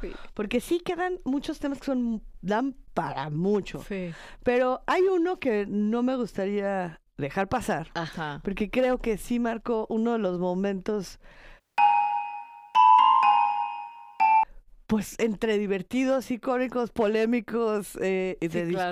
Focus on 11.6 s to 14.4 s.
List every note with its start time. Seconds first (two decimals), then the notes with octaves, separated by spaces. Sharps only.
11.78 G#5 A#5
12.75 A5 B5
12.99 A#5 C6
13.23 G#5 A#5
14.20 G5 A5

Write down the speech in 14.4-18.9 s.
pues, entre divertidos, icónicos, polémicos, eh, de Sí, claro.